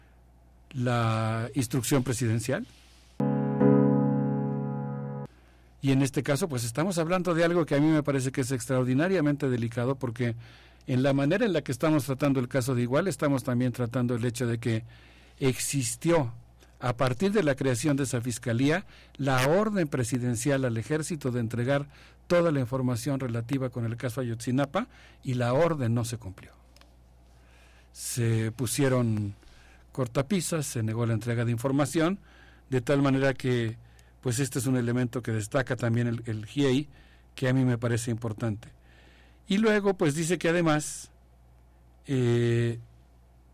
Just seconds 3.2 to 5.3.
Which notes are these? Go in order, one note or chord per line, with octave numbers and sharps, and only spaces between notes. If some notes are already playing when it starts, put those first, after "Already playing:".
Already playing: C#3 G#3 B3
C#3 G#3 B3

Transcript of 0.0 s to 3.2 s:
la instrucción presidencial.